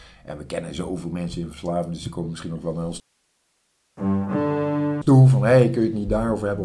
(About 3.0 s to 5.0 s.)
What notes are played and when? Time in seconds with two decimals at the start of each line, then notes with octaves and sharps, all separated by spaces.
3.97 G2
4.31 D3